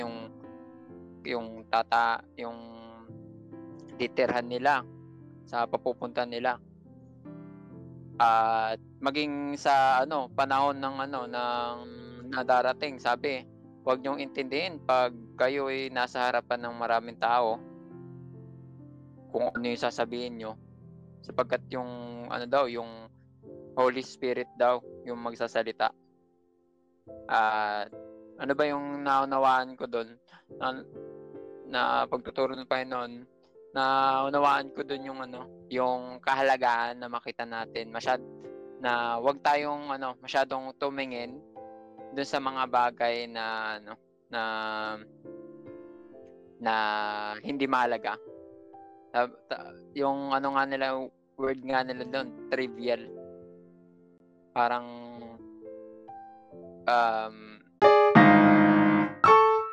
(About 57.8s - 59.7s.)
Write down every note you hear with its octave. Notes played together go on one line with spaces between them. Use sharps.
G#4 D5
G1 G#2 D#3 D#4 F5 A#6
A4 C#6 E6